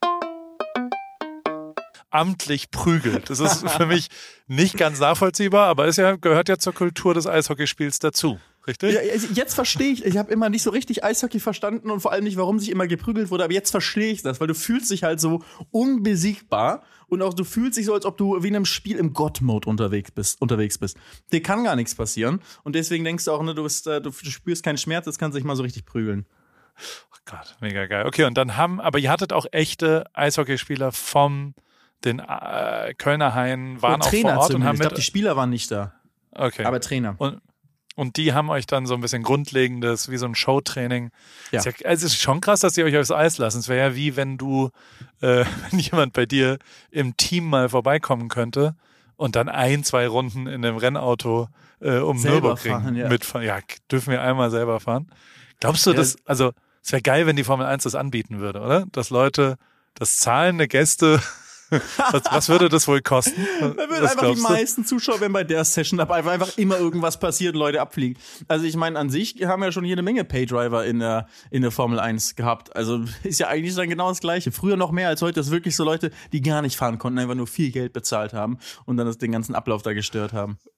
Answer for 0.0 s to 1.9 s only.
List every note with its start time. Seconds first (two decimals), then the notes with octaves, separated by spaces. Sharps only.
0.03 F4
0.22 E4
0.60 D#5
0.75 B3
0.92 G5
1.21 D#4
1.46 D#3
1.77 E5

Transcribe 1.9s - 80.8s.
amtlich prügelt. Das ist für mich nicht ganz nachvollziehbar, aber es ja, gehört ja zur Kultur des Eishockeyspiels dazu. Richtig? Ja, also jetzt verstehe ich, ich habe immer nicht so richtig Eishockey verstanden und vor allem nicht, warum sich immer geprügelt wurde, aber jetzt verstehe ich das, weil du fühlst dich halt so unbesiegbar und auch du fühlst dich so, als ob du wie in einem Spiel im God-Mode unterwegs bist, unterwegs bist. Dir kann gar nichts passieren und deswegen denkst du auch, ne, du, bist, äh, du spürst keinen Schmerz, das kannst du dich mal so richtig prügeln. Oh Gott, mega geil. Okay, und dann haben, aber ihr hattet auch echte Eishockeyspieler vom den äh, Kölner Haien, waren auch vor Ort und haben ich glaube, die Spieler waren nicht da, okay. aber Trainer. Und, und die haben euch dann so ein bisschen grundlegendes, wie so ein Showtraining. Ja. Ja, es ist schon krass, dass die euch aufs Eis lassen. Es wäre ja wie wenn du, äh, wenn jemand bei dir im Team mal vorbeikommen könnte und dann ein, zwei Runden in einem Rennauto äh, um Selber Nürburgring fahren, ja. mitfahren. Ja, dürfen wir einmal selber fahren. Glaubst du, Ja. dass, also, es wäre geil, wenn die Formel 1 das anbieten würde, oder? Dass Leute, dass zahlende Gäste was, was würde das wohl kosten? Da würden einfach die meisten Zuschauer, wenn bei der Session dabei einfach, einfach immer irgendwas passiert, Leute abfliegen. Also ich meine, an sich haben wir ja schon jede Menge Paydriver in der, in der Formel 1 gehabt. Also ist ja eigentlich dann genau das Gleiche. Früher noch mehr als heute, dass wirklich so Leute, die gar nicht fahren konnten, einfach nur viel Geld bezahlt haben und dann den ganzen Ablauf da gestört haben.